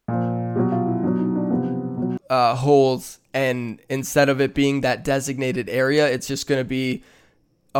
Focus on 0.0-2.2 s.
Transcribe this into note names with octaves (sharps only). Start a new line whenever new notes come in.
A#2
F3
B2 F#3 G4
F4
E4
B2 F#3 D4
D#4
D4
C3 F3 B3
B2 F#3